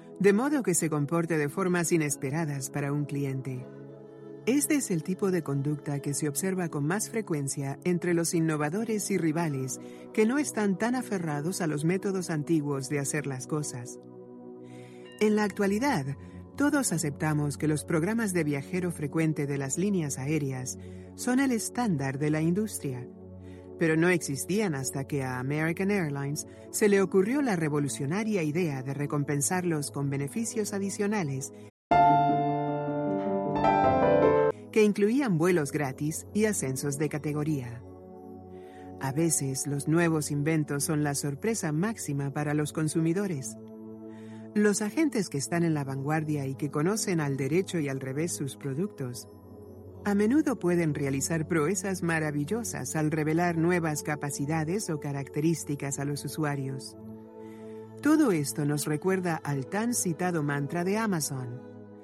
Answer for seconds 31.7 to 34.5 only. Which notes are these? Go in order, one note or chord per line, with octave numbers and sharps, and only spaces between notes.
D3 F5 A5
D3
D3
D4
D4
D4
G3
G3
D3
A5
G3 E5 G5
F2 C5 E5
D3 B4 D5
D4 A4 C5